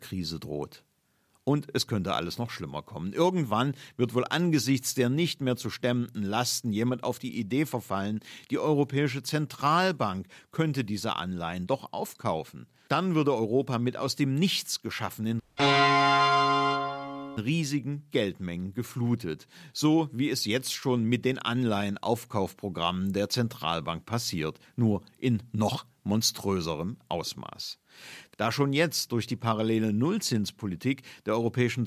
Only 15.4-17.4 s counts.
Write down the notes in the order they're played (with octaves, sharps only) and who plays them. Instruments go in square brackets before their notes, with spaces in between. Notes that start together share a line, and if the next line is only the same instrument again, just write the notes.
[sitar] C#3 [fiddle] F5 C6